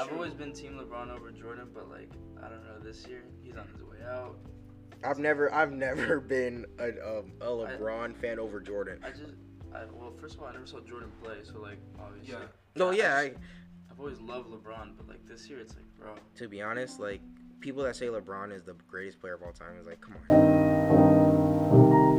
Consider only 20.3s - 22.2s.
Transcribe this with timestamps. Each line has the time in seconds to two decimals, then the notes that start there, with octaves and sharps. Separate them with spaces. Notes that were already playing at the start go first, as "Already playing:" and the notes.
Already playing: G2 D#3 C4 D#4 D#5
20.90 G2 D#3 C4 D#4
21.71 C3 D#3 G3
21.91 A#5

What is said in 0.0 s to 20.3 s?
I've always been Team LeBron over Jordan, but like I don't know this year he's on his way out. I've never I've never been a, um, a LeBron fan over Jordan. I just I well first of all I never saw Jordan play, so like obviously. Yeah. No, yeah, I, I, I've always loved LeBron, but like this year it's like bro. to be honest, like people that say LeBron is the greatest player of all time is like, come on,